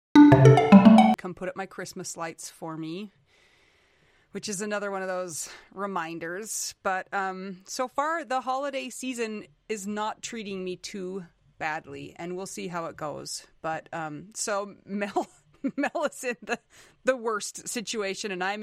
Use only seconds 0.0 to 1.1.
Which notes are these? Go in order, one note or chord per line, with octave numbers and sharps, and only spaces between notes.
D4
C3
A4
F5
G3
A3
F#5